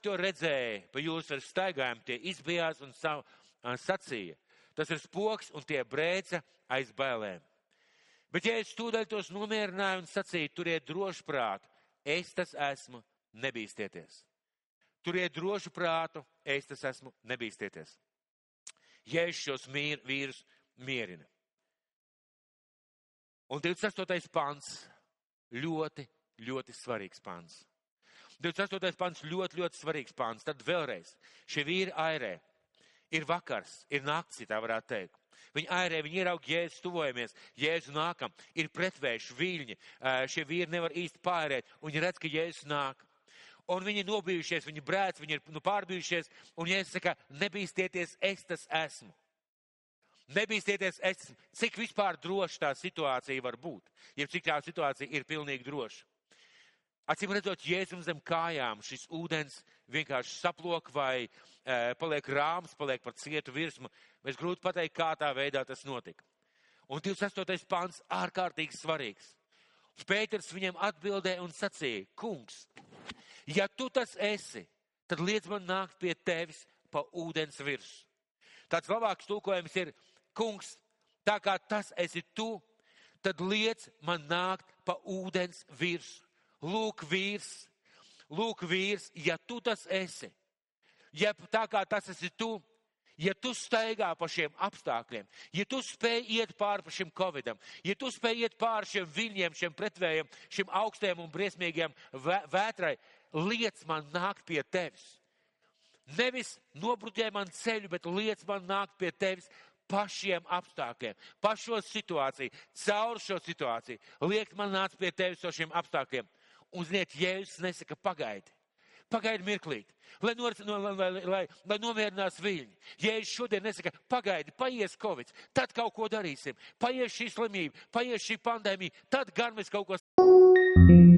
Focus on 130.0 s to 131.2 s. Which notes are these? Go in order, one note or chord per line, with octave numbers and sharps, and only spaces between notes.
F#4
A#6
F2
F3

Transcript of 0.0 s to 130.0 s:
to redzēja, pa jūsu ar staigājumu tie izbijās un savu, sacīja. Tas ir spoks un tie brēca aiz bailēm. Bet ja es tūdaļ tos nomierināju un sacīju, turiet drošu prātu, es tas esmu, nebīstieties. Turiet drošu prātu, es tas esmu, nebīstieties. Ja es šos mīr, vīrus mierinu. Un 28. pants ļoti, ļoti svarīgs pants. 28. pants ļoti, ļoti svarīgs pants. Tad vēlreiz, šie vīri airē. Ir vakars, ir nakts, tā varētu teikt. Viņi airē, viņi ieraug jēzus, tuvojamies, jēzu nākam, ir pretvējuši viļņi, šie vīri nevar īsti pārēt, un viņi redz, ka jēzus nāk. Un viņi ir nobijušies, viņi brēc, viņi ir nu, pārbijušies, un jēzus saka, nebīstieties, es tas esmu. Nebīstieties, es, cik vispār droši tā situācija var būt, ja cik tā situācija ir pilnīgi droša. Acīm redzot, jēzum zem kājām šis ūdens vienkārši saplok vai e, paliek rāms, paliek par cietu virsmu. Mēs grūti pateikt, kā tā veidā tas notika. Un 28. pāns ārkārtīgi svarīgs. Pēters viņam atbildēja un sacīja, kungs, ja tu tas esi, tad liec man nākt pie tevis pa ūdens virsmu. Tāds labāks tūkojums ir, kungs, tā kā tas esi tu, tad liec man nākt pa ūdens virsmu. Lūk, vīrs, lūk, vīrs, ja tu tas esi, ja tā kā tas esi tu, ja tu staigā pa šiem apstākļiem, ja tu spēj iet pāri šim covidam, ja tu spēj iet pāri šiem viļņiem, šiem pretvējiem, šim augstiem un briesmīgiem vētrai, liec man nākt pie tevis. Nevis nobruģē man ceļu, bet liec man nākt pie tevis pa šiem apstākļiem, pa šo situāciju, caur šo situāciju. Liek man nākt pie tevis ar šiem apstākļiem. Un, ziniet, Jēzus nesaka, pagaidi. Pagaidi mirklīt, lai, nor, no, lai, lai, lai, nomierinās viļņi. Jēzus šodien nesaka, pagaidi, paies Covid, tad kaut ko darīsim. Paies šī slimība, paies šī pandēmija, tad gan mēs kaut ko